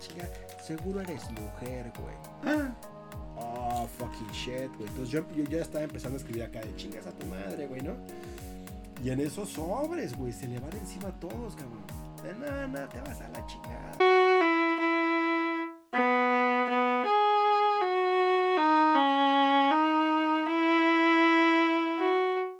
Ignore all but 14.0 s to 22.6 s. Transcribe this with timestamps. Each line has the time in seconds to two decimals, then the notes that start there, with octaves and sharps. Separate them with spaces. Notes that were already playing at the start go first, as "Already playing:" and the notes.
Already playing: F#4
14.41 E4
14.80 E4
15.94 B3
16.69 B3
17.06 G#4
17.82 F#4
18.58 D#4
18.95 C#4
19.71 D#4
20.47 E4
21.99 F#4